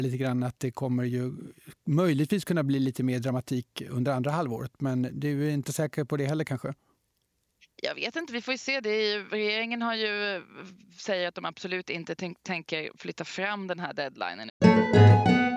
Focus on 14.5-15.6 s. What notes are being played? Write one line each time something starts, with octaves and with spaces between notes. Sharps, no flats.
A3 C#5
B4
G#2 B3 G#4
G#5
B3 F#5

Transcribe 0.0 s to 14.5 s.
lite grann att det kommer ju möjligtvis kunna bli lite mer dramatik under andra halvåret. Men du är inte säker på det heller kanske? Jag vet inte, vi får ju se. Det är, regeringen har ju, eh, säger att de absolut inte tänk, tänker flytta fram den här deadlinen